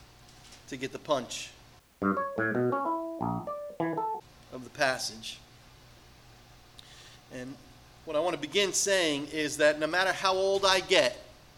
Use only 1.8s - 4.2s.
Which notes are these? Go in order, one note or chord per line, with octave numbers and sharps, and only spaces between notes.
G2
C#5
A2
B2
C#4
E4
A#1
D5
E3
A4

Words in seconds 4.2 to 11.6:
of the passage. And what I want to begin saying is that no matter how old I get,